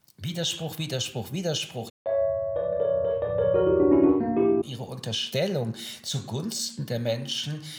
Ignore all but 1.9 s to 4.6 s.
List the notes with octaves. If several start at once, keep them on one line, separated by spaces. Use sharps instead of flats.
C#5 E5
B4 D5
D5
A#4 C#5
A#4 C#5
B4 D5
A#4 C#5
F#4 A#4
E4 G4
D4 F#4
C#4 E4
D4 F#4
A#3
E4 G4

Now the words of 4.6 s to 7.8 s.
Ihre Unterstellung zugunsten der Menschen